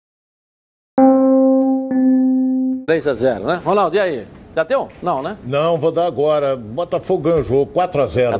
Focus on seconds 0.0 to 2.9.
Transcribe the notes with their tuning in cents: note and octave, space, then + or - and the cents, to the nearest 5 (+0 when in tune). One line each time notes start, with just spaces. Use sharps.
C4 +20
C4 -15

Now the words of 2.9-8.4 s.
3x0, né? Ronaldo, e aí? Já deu? Não, né? Não, vou dar agora. Botafogo jogo, 4x0.